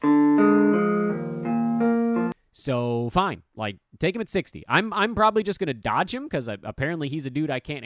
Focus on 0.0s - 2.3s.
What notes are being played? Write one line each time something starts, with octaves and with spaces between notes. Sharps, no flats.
D3
G#3
F3
D#2
A#2
A#3
F3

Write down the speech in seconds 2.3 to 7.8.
So fine, like take him at 60. I'm I'm probably just going to dodge him because apparently he's a dude I can't